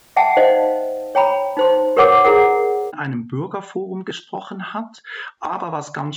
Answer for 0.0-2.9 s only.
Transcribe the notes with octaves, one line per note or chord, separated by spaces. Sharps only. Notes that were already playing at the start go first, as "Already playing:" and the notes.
E5 F#5 G5 A5
D#4 C5 D5 D#5 F5
C#5 G5 A#5 B5
D#4 C5 C6
G4 A#4 B4 C#5 F#5 D6
E4 G#4 A#4 F#5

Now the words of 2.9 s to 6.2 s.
einem Bürgerforum gesprochen hat. Aber was ganz